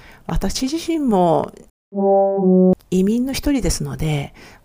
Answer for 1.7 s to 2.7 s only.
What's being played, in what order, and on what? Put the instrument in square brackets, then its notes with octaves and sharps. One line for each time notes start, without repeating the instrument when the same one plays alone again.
[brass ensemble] G3
F#3